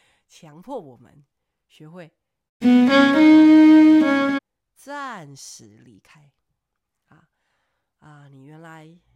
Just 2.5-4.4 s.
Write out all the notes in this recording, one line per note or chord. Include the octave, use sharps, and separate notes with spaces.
B3
C#4
D#4
C#4